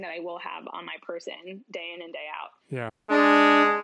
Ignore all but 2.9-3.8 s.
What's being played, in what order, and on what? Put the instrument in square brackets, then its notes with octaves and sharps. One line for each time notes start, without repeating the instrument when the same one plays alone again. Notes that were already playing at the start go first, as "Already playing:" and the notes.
[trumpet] G#3 [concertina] D4